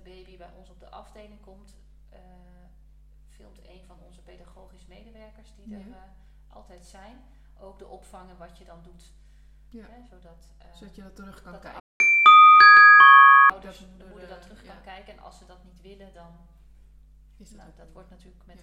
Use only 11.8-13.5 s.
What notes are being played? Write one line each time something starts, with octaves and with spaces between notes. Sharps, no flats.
D7
D#6
G#6
G#6
C#6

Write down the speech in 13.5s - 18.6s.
ouders, dat de moeder, dat terug ja, kan kijken. En als ze dat niet willen, dan Is dat nou, dat wordt natuurlijk met Ja.